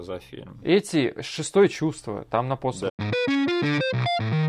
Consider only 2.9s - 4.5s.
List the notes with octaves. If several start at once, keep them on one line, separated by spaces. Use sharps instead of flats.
G#2
B4
C#4
F4
D3
C5
B1
F5
A2
D#3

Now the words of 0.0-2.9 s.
за фильм. Эти шестое чувство, там на постер